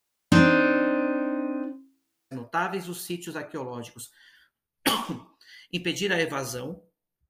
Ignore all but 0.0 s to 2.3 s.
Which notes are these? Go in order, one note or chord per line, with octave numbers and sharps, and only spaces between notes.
C4 D4 D#4